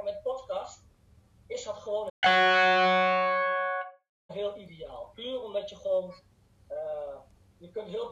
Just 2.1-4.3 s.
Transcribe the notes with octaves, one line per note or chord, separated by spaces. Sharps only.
C#5 F#5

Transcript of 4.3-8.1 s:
heel ideaal. Puur omdat je gewoon, je kunt heel